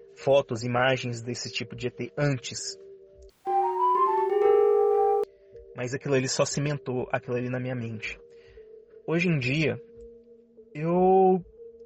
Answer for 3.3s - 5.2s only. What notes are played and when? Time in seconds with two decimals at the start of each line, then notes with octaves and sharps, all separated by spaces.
3.46 F#4 G5
3.63 A#5
3.78 B5
3.95 G4 C6
4.06 F#4 A5
4.18 G4
4.30 G#4 G5
4.42 G#4 A#4
4.89 G5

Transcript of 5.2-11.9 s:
mas aquilo ali só cimentou aquilo ali na minha mente. Hoje em dia, eu.